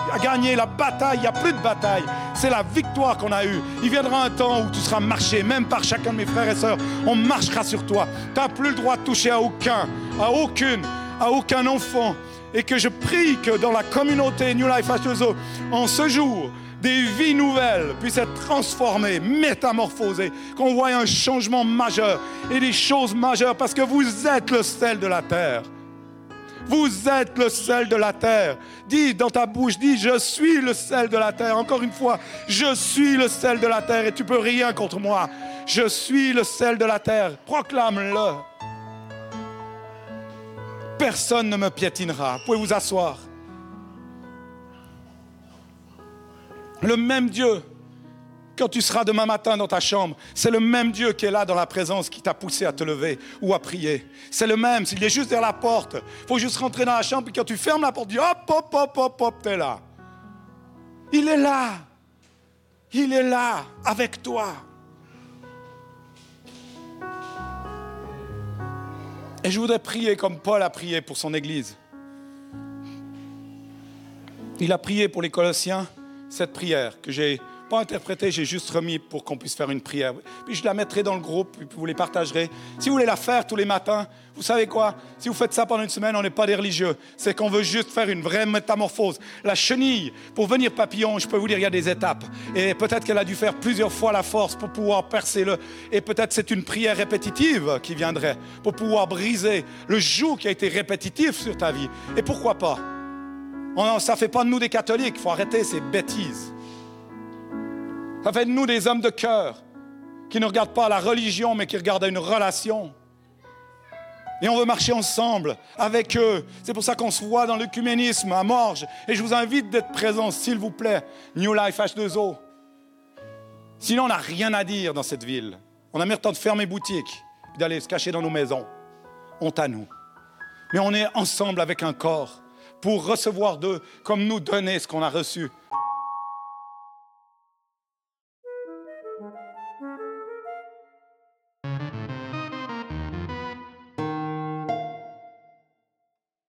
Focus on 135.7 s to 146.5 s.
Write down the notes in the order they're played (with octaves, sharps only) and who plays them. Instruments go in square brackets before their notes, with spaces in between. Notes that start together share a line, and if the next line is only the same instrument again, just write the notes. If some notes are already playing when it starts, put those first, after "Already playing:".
[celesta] G#5 A#5 C#6
[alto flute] B4
E4
D#5
A4
G#3
F5
A5
C#4
A4
A#4
F5
[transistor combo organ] C#3
D3
A2
C3
D#4
C4
A#3
D#2
F2
B3
[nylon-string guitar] D#3
F5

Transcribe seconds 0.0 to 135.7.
gagnée. La bataille, il n'y a plus de bataille. C'est la victoire qu'on a eue. Il viendra un temps où tu seras marché, même par chacun de mes frères et sœurs. On marchera sur toi. Tu n'as plus le droit de toucher à aucun, à aucune, à aucun enfant. Et que je prie que dans la communauté New Life H2O, en ce jour, des vies nouvelles puissent être transformées, métamorphosées, qu'on voit un changement majeur et des choses majeures parce que vous êtes le sel de la terre. Vous êtes le sel de la terre. Dis dans ta bouche, dis, je suis le sel de la terre. Encore une fois, je suis le sel de la terre et tu peux rien contre moi. Je suis le sel de la terre. Proclame-le. Personne ne me piétinera. Vous pouvez vous asseoir? Le même Dieu, quand tu seras demain matin dans ta chambre, c'est le même Dieu qui est là dans la présence qui t'a poussé à te lever ou à prier. C'est le même, il est juste derrière la porte. Il faut juste rentrer dans la chambre, et quand tu fermes la porte, dis hop, hop, hop, hop, hop, t'es là. Il est là. Il est là avec toi. Et je voudrais prier comme Paul a prié pour son Église. Il a prié pour les Colossiens cette prière que j'ai pas interprétée, j'ai juste remis pour qu'on puisse faire une prière. Puis je la mettrai dans le groupe, puis vous les partagerez. Si vous voulez la faire tous les matins, vous savez quoi? Si vous faites ça pendant une semaine, on n'est pas des religieux. C'est qu'on veut juste faire une vraie métamorphose. La chenille, pour venir papillon, je peux vous dire, il y a des étapes. Et peut-être qu'elle a dû faire plusieurs fois la force pour pouvoir percer le. Et peut-être c'est une prière répétitive qui viendrait pour pouvoir briser le joug qui a été répétitif sur ta vie. Et pourquoi pas? Ça ne fait pas de nous des catholiques, il faut arrêter ces bêtises. Ça fait de nous des hommes de cœur qui ne regardent pas la religion, mais qui regardent une relation. Et on veut marcher ensemble avec eux. C'est pour ça qu'on se voit dans l'œcuménisme à Morges. Et je vous invite d'être présents, s'il vous plaît. New Life H2O. Sinon, on n'a rien à dire dans cette ville. On a même le temps de fermer boutique et d'aller se cacher dans nos maisons. Honte à nous. Mais on est ensemble avec un corps pour recevoir d'eux comme nous donner ce qu'on a reçu.